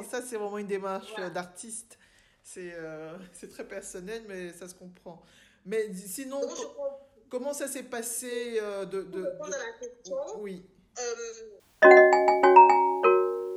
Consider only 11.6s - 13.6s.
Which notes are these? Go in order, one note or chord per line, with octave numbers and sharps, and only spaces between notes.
C#4 F#4 C#5 D#5
F#5
D#5
G#5
G#5
C#4 F#4 C#5 G#5
A#5
G#5
F#4 A#4 C#5